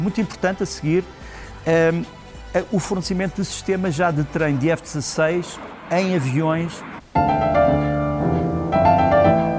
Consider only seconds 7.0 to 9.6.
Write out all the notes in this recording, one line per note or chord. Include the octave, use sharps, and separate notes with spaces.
E1 D2 D3 F5 A5
E5 G5
E5 G5
D5 F5
D2 D3
F1 E2 C3 E3
G1 F2 E3 E5 G5
F5 A5
E5 G5
D5 F5
A1 A2 E3 E5 G5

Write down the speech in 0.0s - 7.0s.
Muito importante a seguir um, o fornecimento de sistemas já de trem de F-16 em aviões